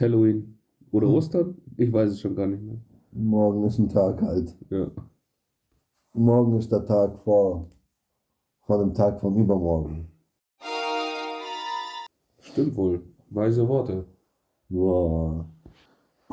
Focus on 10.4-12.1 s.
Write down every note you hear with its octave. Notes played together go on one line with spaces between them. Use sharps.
D#4 F#4 A#4 F5 G5 D#6
A#5 B5 A6